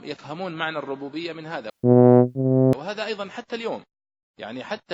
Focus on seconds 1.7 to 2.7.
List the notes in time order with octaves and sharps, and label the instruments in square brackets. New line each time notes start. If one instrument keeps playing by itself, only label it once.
[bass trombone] B2
C3